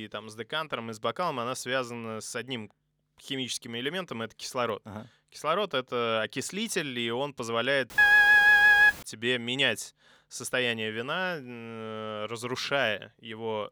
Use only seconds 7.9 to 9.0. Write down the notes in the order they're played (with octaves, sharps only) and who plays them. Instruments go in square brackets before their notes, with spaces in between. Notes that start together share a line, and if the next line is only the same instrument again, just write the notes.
[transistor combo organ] G#5